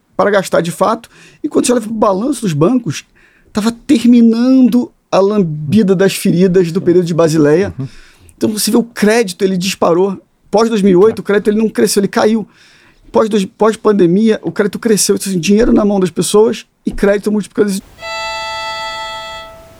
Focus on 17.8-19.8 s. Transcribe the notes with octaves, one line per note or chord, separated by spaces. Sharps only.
E5 A5